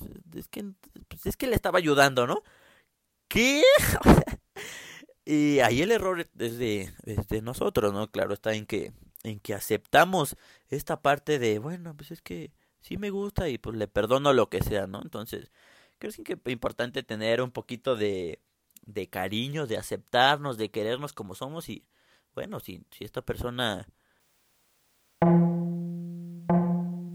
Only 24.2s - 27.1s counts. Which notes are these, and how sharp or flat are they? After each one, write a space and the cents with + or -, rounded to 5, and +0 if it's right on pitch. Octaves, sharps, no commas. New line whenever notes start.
F3 -25
F3 +10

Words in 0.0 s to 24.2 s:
es que, pues es que le estaba ayudando, ¿no? ¿Qué? y ahí el error es de, es de nosotros, ¿no? Claro, está en que en que aceptamos esta parte de, bueno, pues es que sí me gusta y pues le perdono lo que sea, ¿no? Entonces, creo que es importante tener un poquito de, de cariño, de aceptarnos, de querernos como somos y, bueno, si, si esta persona